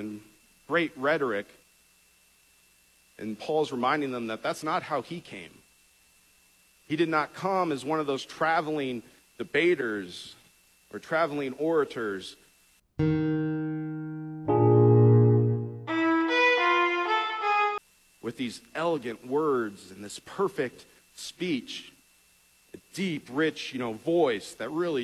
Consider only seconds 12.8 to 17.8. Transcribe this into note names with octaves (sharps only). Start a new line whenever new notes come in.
D#3
A#2 D4 F4 G#4
E4
B4
F4
A4
G#4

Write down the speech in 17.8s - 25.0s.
with these elegant words and this perfect speech, a deep, rich, you know, voice that really